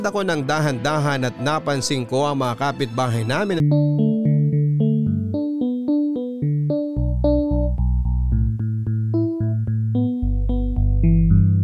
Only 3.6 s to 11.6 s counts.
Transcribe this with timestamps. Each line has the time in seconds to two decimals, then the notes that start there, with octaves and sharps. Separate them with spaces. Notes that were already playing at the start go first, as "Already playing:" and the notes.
Already playing: D3
3.71 D4
3.99 A3
4.25 D3
4.53 D3
4.80 A3
5.06 G2
5.34 D4
5.61 B3
5.88 D4
6.16 B3
6.42 D3
6.70 D4
6.97 B1
7.24 D4
7.51 B1
7.78 B1
8.05 B1
8.32 A2
8.59 A2
8.87 A2
9.14 E4
9.40 A2
9.67 A2
9.95 B3
10.22 G1
10.49 B3
10.76 G1
11.03 E3
11.31 G2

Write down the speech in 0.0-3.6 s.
ako ng dahan-dahan at napansin ko ang mga kapitbahay namin